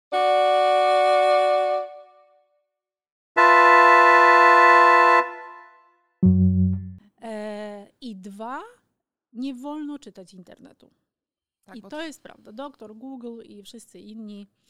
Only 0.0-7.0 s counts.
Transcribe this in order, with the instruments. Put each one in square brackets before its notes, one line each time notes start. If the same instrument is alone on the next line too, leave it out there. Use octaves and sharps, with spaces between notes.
[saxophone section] F#4 D5
[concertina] F4 B4 E5 A5
[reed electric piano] F#2 F#3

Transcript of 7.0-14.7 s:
E, I dwa, nie wolno czytać internetu. Tak, I to jest prawda. Doktor Google i wszyscy inni,